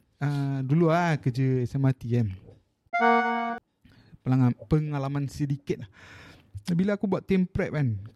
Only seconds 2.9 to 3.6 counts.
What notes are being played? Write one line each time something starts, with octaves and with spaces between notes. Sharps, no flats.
F5
A#3 F#5
A#3